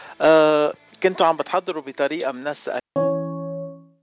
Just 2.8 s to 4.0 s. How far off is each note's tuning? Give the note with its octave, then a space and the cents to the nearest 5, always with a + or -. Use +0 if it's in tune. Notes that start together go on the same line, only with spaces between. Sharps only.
E3 +0 C#4 +0 C#5 +0